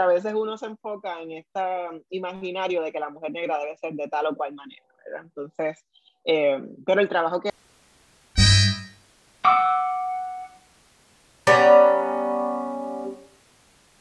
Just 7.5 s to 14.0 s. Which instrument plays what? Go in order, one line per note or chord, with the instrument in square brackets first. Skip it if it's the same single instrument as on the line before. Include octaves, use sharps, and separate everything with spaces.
[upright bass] G2 [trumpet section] E4 D#5 G5
[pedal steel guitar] F#5 D6 E6
[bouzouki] G3 B3 C#4 A#5